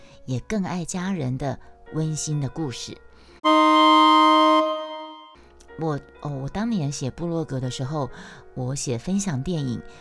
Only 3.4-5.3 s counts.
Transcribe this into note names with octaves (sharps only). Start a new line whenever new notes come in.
D#4 C6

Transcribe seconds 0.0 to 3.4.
也更爱家人的温馨的故事。